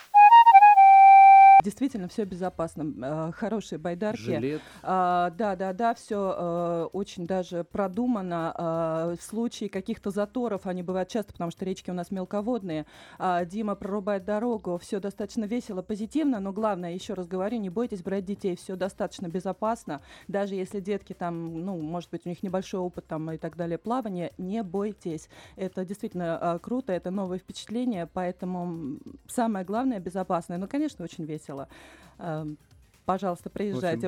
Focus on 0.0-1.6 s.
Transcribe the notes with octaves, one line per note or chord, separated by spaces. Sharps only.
G#5
A#5
A#5
G5
G#5
G5